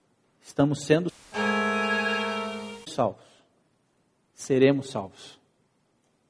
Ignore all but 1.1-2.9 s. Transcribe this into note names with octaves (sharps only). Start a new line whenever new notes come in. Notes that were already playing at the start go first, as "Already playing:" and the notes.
G#2 A3 A#4 G#5